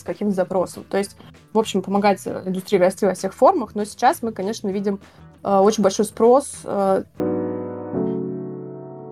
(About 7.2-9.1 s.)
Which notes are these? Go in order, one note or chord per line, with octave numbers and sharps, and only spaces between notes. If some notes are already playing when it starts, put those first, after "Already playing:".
Already playing: G#2 F#3 B3 D4
C#3 F#3 A3